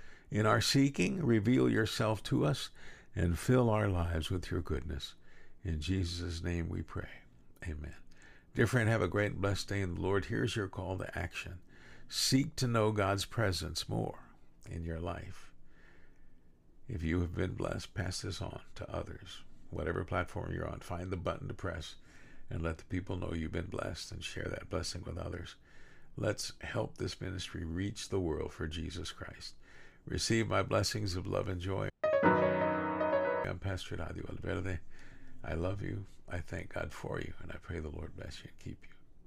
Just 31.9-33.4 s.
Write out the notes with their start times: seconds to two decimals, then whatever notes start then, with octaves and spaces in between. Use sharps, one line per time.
32.04 D#5
32.13 C#5
32.23 F#2 D#3 F#3 B4
32.37 D#5
32.42 C#5
32.61 D#5
33.00 D#5
33.13 C#5
33.25 B4